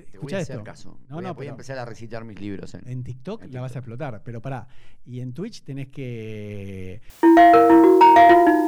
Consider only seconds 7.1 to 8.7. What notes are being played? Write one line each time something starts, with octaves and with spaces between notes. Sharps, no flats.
E4
F5
A#4
E4
F#4
A#5
F5
F4
D#4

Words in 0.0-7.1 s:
te, te voy a esto. hacer caso. No, voy, a, no, voy a empezar a recitar mis libros. En, en TikTok en la vas a TikTok. explotar. Pero pará. Y en Twitch tenés que.